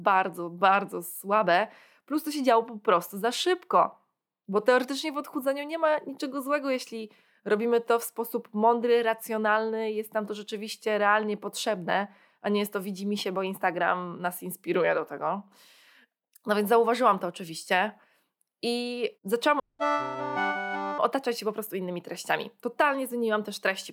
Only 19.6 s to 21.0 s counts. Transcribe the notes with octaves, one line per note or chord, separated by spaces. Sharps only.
D4 E5
C3
D4
G3 F#5
G3
D4